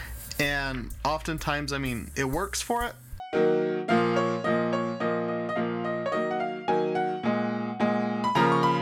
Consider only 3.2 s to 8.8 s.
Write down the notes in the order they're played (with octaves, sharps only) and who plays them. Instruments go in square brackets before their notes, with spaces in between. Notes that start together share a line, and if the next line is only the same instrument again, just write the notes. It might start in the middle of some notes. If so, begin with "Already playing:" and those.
Already playing: [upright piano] F#5
D#3 F#3 A#3
A#2 F3 A#3 F5
C#5
A#2 F3 A#3 D#5
C#5
A#2 F3 A#3 D#5
D#5
D#5
A#2 F3 A#3 F5
D#5
C#5
D#3 F#3 A#3 D#5
F#5
F5
D#3 F#3 A#3 G#5
F#5
A#2 G#3
A#2 G#3
B5
C#3 F3 A#3 A#5
C#6
B5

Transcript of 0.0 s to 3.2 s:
And oftentimes, I mean, it works for it,